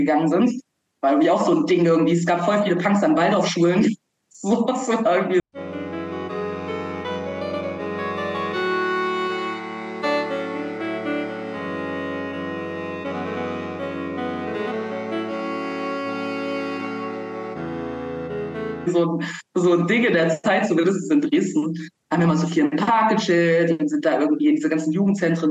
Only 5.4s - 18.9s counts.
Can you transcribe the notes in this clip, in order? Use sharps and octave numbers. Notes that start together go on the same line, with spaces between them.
F#2 E3 G#3 C#4
D4
E4
F#4
F#2 E3 G#3 G#4
A4
F#2 E3 G#3 B4
C#5
D5
D5
C#5
F#2 E3 G#3
C#5
D5
C#5
A2 F#3 F#4
A2 F#3
A2 F#3 D4
C#4
D4
A2 F#3 E4
D4
C#4
F#2 E3 G#3
F#2 E3 G#3
F#2 E3 G#3 C#4
B3
A3
B3
F#2 E3 G#3 C#4
B3
A3
A2 F#3 G#3
B3
A3
C#4
E4
A2 F#3 C#4
A2 F#3
A2 F#3
E2 C#3 E3
E2 C#3 E3 G#3
A3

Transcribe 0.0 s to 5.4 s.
gegangen sind. War irgendwie auch so ein Ding irgendwie. Es gab voll viele Punks an Waldorfschulen. So, das irgendwie